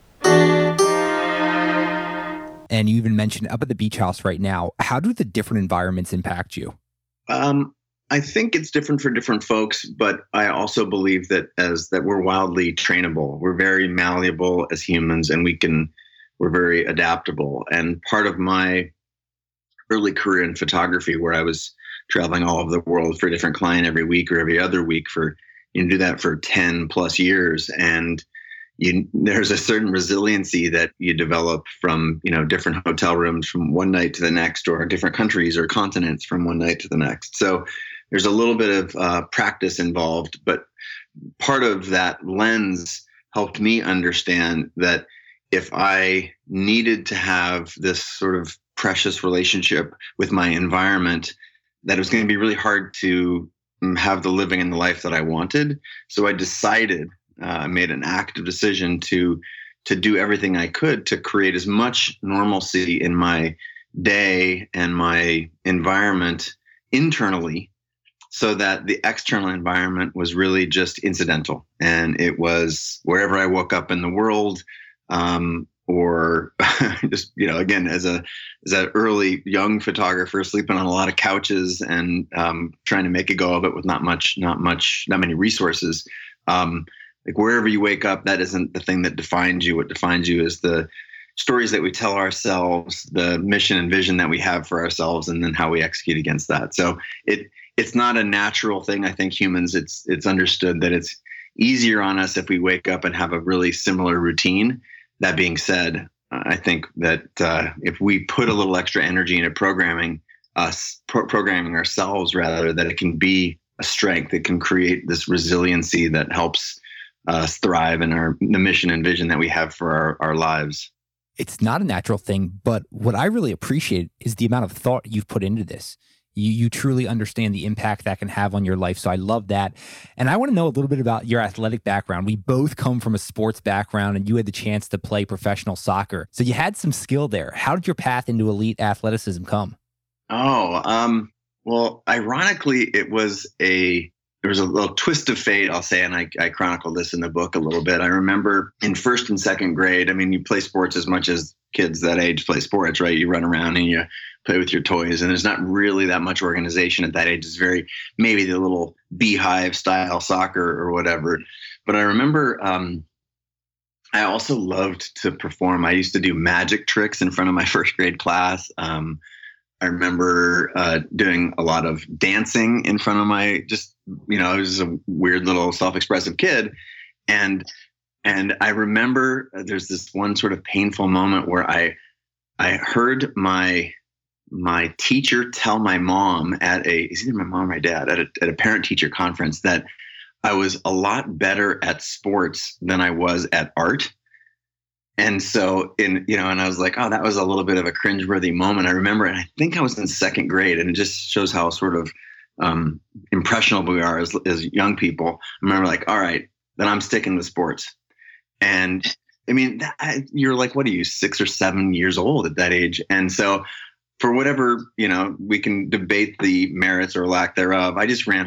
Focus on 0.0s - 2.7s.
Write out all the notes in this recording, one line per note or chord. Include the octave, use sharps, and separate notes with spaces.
E2 D4 F#4
F3 D#4 G4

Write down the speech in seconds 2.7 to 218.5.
and you even mentioned up at the beach house right now. How do the different environments impact you? Um, I think it's different for different folks, but I also believe that as that we're wildly trainable. We're very malleable as humans and we can we're very adaptable. And part of my early career in photography where I was traveling all over the world for a different client every week or every other week for you know, do that for 10 plus years and you, there's a certain resiliency that you develop from you know different hotel rooms from one night to the next or different countries or continents from one night to the next. So there's a little bit of uh, practice involved but part of that lens helped me understand that if i needed to have this sort of precious relationship with my environment that it was going to be really hard to mm, have the living and the life that i wanted. So i decided uh, made an active decision to to do everything I could to create as much normalcy in my day and my environment internally so that the external environment was really just incidental. And it was wherever I woke up in the world um, or just you know again as a as an early young photographer sleeping on a lot of couches and um, trying to make a go of it with not much not much not many resources um, like wherever you wake up that isn't the thing that defines you. What defines you is the stories that we tell ourselves the mission and vision that we have for ourselves and then how we execute against that. So it it's not a natural thing i think humans. It's it's understood that it's easier on us if we wake up and have a really similar routine. That being said I think that uh, if we put a little extra energy into programming us, pro- programming ourselves rather, that it can be a strength. It can create this resiliency that helps us thrive in our the mission and vision that we have for our, our lives. It's not a natural thing, but what I really appreciate is the amount of thought you've put into this. You, you truly understand the impact that can have on your life. So I love that. And I want to know a little bit about your athletic background. We both come from a sports background and you had the chance to play professional soccer. So you had some skill there. How did your path into elite athleticism come? Oh, um, well, ironically, it was a there was a little twist of fate, I'll say, and I, I chronicle this in the book a little bit. I remember in first and second grade, I mean, you play sports as much as kids that age play sports, right? You run around and you play with your toys, and there's not really that much organization at that age. It's very maybe the little beehive style soccer or whatever. But I remember um, I also loved to perform. I used to do magic tricks in front of my first grade class. Um, I remember uh, doing a lot of dancing in front of my just you know I was a weird little self-expressive kid, and and I remember uh, there's this one sort of painful moment where I I heard my my teacher tell my mom at a is either my mom or my dad at a, at a parent teacher conference that I was a lot better at sports than I was at art. And so in you know and i was like oh that was a little bit of a cringeworthy moment. I remember and i think i was in second grade and it just shows how sort of um, impressionable we are as, as young people i remember like all right then i'm sticking to sports and i mean that, you're like what are you six or seven years old at that age and so for whatever you know we can debate the merits or lack thereof i just ran